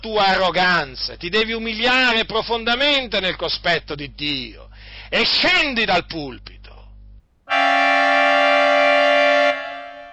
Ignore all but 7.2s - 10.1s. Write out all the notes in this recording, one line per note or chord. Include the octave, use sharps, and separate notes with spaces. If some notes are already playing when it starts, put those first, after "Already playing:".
C#4 D5 E5 F5 G5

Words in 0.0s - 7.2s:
tua arroganza, ti devi umiliare profondamente nel cospetto di Dio e scendi dal pulpito